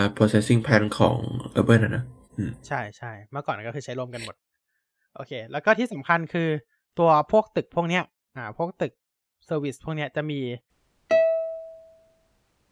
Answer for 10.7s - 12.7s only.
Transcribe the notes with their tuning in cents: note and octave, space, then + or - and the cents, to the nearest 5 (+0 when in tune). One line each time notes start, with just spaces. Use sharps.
E5 -20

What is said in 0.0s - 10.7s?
processing plant ของ Urban อะนะอืม ใช่ใช่เมื่อก่อนก็คือใช้รวมกันหมดโอเค แล้วก็ที่สำคัญคือตัวพวกตึกพวกเนี้ยอ่า พวกตึก service พวกเนี้ยจะมี